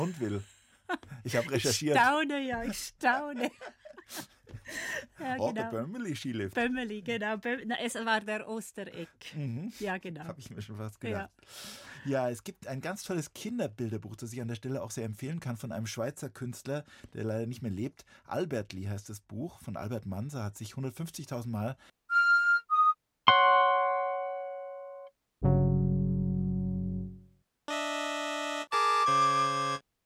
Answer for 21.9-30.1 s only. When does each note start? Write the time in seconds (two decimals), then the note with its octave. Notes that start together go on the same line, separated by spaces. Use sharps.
22.11 F6
22.70 D#6
23.28 C#5 F#5 C6
25.41 G1 G2 C#3 F#3
27.68 D4 D#5 E5
28.72 G#4 A#4 A5 D6
29.06 C#3 C5 G#6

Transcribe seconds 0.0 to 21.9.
Hundwil? Ich habe recherchiert. Ich staune, ja, ich staune. ja, oh, genau. der Bömmeli-Skilift. Bömmeli, genau. Böm Na, es war der Ostereck. Mhm. Ja, genau. Habe ich mir schon fast gedacht. Ja. ja. es gibt ein ganz tolles Kinderbilderbuch, das ich an der Stelle auch sehr empfehlen kann, von einem Schweizer Künstler, der leider nicht mehr lebt. Albert Lee heißt das Buch, von Albert Manser, hat sich 150.000 Mal